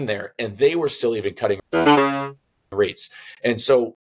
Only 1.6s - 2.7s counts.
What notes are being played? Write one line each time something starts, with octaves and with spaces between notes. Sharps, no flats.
E2
D3
C#3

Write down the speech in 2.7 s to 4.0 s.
rates. And so,